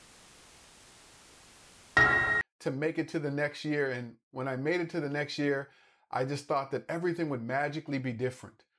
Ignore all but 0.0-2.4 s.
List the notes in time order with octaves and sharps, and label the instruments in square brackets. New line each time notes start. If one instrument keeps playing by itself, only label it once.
[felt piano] A#6